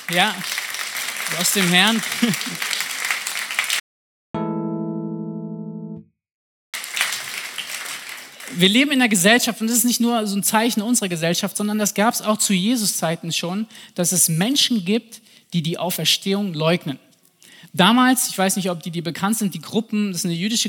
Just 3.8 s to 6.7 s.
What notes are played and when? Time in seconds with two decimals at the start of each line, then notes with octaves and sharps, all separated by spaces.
4.35 E3 G#3 A3 E4 A4